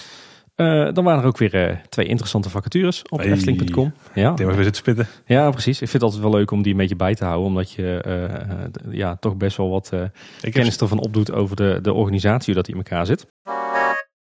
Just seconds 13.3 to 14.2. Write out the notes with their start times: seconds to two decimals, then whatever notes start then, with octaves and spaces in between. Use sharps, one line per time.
13.46 G3 A#3 C#4 F#4
13.74 C#5 D#5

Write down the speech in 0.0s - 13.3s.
Eh, dan waren er ook weer eh, twee interessante vacatures op Hey. efteling.com. Ja. Tim even zitten spitten. ja, precies. Ik vind het altijd wel leuk om die een beetje bij te houden. Omdat je eh, ja, toch best wel wat heb, kennis ervan opdoet over de, de organisatie, hoe dat die in elkaar zit.